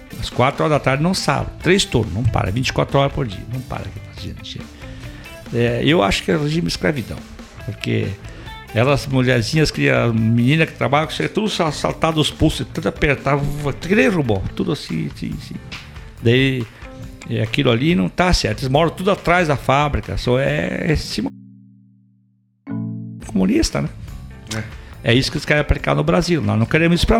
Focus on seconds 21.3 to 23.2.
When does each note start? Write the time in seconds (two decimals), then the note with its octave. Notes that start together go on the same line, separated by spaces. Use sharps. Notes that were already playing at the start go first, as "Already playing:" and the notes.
Already playing: A#2 G3 C4
22.67 A#2 F3 A3 C#4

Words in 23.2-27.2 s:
comunista, né? É. isso que eles querem aplicar no Brasil. Nós não queremos isso para